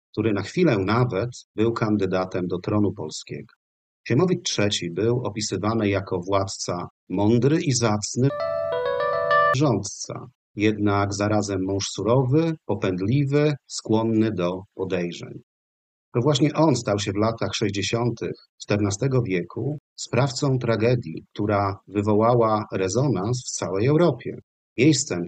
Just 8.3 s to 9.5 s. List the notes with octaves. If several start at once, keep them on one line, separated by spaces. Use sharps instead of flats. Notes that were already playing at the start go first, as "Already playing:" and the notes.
Already playing: D5
E5
B4
C#5
D5
E5
D5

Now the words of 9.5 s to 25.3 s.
rządca, jednak zarazem mąż surowy, popędliwy, skłonny do podejrzeń. To właśnie on stał się w latach 60. XIV wieku sprawcą tragedii, która wywołała rezonans w całej Europie. Miejscem